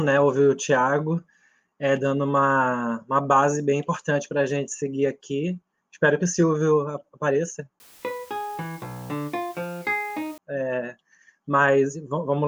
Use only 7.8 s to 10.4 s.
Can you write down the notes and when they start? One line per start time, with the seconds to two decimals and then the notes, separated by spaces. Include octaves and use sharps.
8.05 B4
8.31 G#4
8.59 E3
8.82 B1
9.10 D3
9.33 F4
9.57 F3
9.87 G#4
10.17 D#4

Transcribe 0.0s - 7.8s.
né, ouvir o Tiago. é, dando uma, uma base bem importante para a gente seguir aqui. Espero que o Silvio apareça,